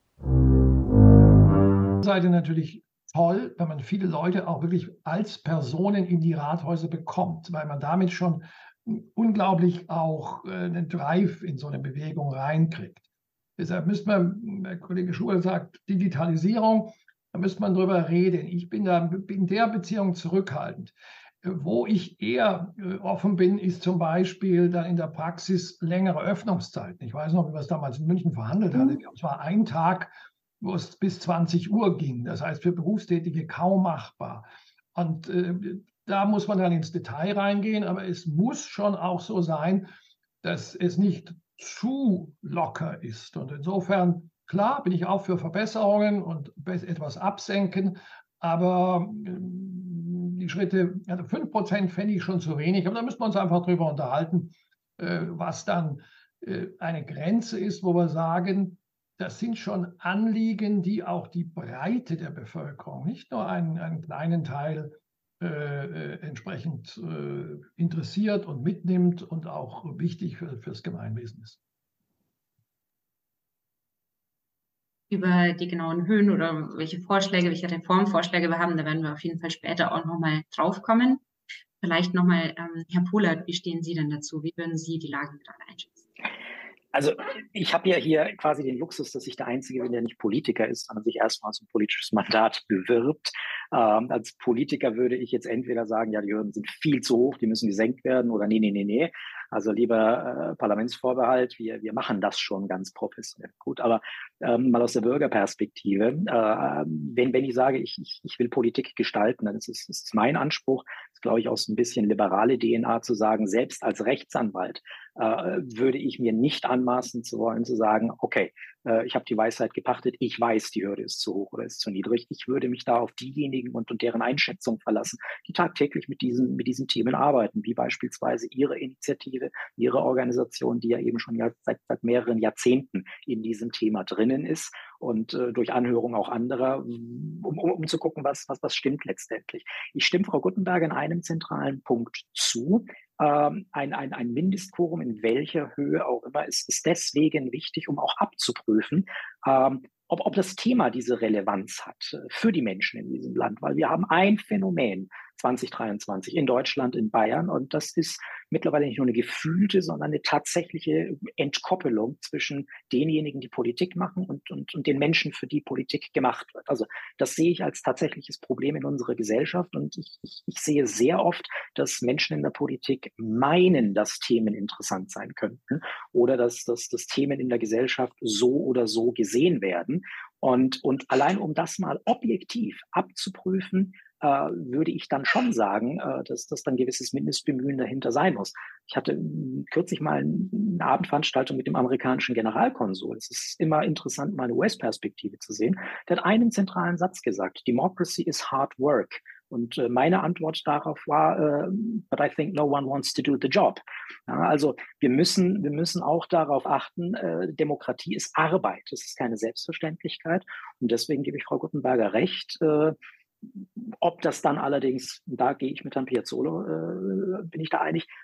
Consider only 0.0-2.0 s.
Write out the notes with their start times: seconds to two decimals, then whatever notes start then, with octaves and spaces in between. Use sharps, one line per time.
0.20 C2
0.85 G#1
1.45 G2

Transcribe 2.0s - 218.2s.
Seite natürlich toll, wenn man viele Leute auch wirklich als Personen in die Rathäuser bekommt, weil man damit schon unglaublich auch äh, einen Drive in so eine Bewegung reinkriegt. Deshalb müsste man, der Kollege Schuhl sagt, Digitalisierung, da müsste man drüber reden. Ich bin da in der Beziehung zurückhaltend. Wo ich eher äh, offen bin, ist zum Beispiel dann in der Praxis längere Öffnungszeiten. Ich weiß noch, wie wir es damals in München verhandelt mhm. hatten. Es war ein Tag, wo es bis 20 Uhr ging. Das heißt, für Berufstätige kaum machbar. Und äh, da muss man dann ins Detail reingehen, aber es muss schon auch so sein, dass es nicht zu locker ist. Und insofern, klar, bin ich auch für Verbesserungen und etwas absenken, aber die Schritte, also 5% fände ich schon zu wenig, aber da müssen wir uns einfach drüber unterhalten, äh, was dann äh, eine Grenze ist, wo wir sagen, das sind schon Anliegen, die auch die Breite der Bevölkerung, nicht nur einen, einen kleinen Teil äh, entsprechend äh, interessiert und mitnimmt und auch wichtig für, fürs Gemeinwesen ist. über die genauen Höhen oder welche Vorschläge, welche Reformvorschläge wir haben, da werden wir auf jeden Fall später auch nochmal draufkommen. Vielleicht nochmal, ähm, Herr Polat, wie stehen Sie denn dazu? Wie würden Sie die Lage gerade einschätzen? Also ich habe ja hier quasi den Luxus, dass ich der Einzige bin, der nicht Politiker ist, sondern sich erstmal als ein politisches Mandat bewirbt. Ähm, als Politiker würde ich jetzt entweder sagen, ja, die Hürden sind viel zu hoch, die müssen gesenkt werden, oder nee, nee, nee, nee. Also lieber äh, Parlamentsvorbehalt, wir, wir machen das schon ganz professionell. Gut, aber ähm, mal aus der Bürgerperspektive, äh, wenn, wenn ich sage, ich, ich, ich will Politik gestalten, dann ist es ist mein Anspruch, ist, glaube ich, auch so ein bisschen liberale DNA zu sagen, selbst als Rechtsanwalt äh, würde ich mir nicht anmaßen zu wollen, zu sagen, okay, äh, ich habe die Weisheit gepachtet, ich weiß, die Hürde ist zu hoch oder ist zu niedrig. Ich würde mich da auf diejenigen und, und deren Einschätzung verlassen, die tagtäglich mit diesen, mit diesen Themen arbeiten, wie beispielsweise Ihre Initiative, Ihre Organisation, die ja eben schon seit, seit mehreren Jahrzehnten in diesem Thema drinnen ist und äh, durch Anhörung auch anderer, um, um, um zu gucken, was, was, was stimmt letztendlich. Ich stimme Frau Guttenberg in einem zentralen Punkt zu ähm, ein, ein, ein Mindestquorum in welcher Höhe auch immer ist, ist deswegen wichtig, um auch abzuprüfen, ähm, ob, ob das Thema diese Relevanz hat äh, für die Menschen in diesem Land. Weil wir haben ein Phänomen, 2023 in Deutschland, in Bayern. Und das ist mittlerweile nicht nur eine gefühlte, sondern eine tatsächliche Entkoppelung zwischen denjenigen, die Politik machen und, und, und den Menschen, für die Politik gemacht wird. Also das sehe ich als tatsächliches Problem in unserer Gesellschaft. Und ich, ich, ich sehe sehr oft, dass Menschen in der Politik meinen, dass Themen interessant sein könnten oder dass, dass, dass Themen in der Gesellschaft so oder so gesehen werden. Und, und allein um das mal objektiv abzuprüfen, äh, würde ich dann schon sagen, äh, dass das dann gewisses Mindestbemühen dahinter sein muss. Ich hatte kürzlich mal eine Abendveranstaltung mit dem amerikanischen Generalkonsul. Es ist immer interessant, mal eine US-Perspektive zu sehen. Der hat einen zentralen Satz gesagt, Democracy is hard work. Und äh, meine Antwort darauf war, äh, but I think no one wants to do the job. Ja, also wir müssen, wir müssen auch darauf achten, äh, Demokratie ist Arbeit, das ist keine Selbstverständlichkeit. Und deswegen gebe ich Frau Guttenberger recht, äh, ob das dann allerdings, da gehe ich mit Herrn Piazzolo, äh, bin ich da einig,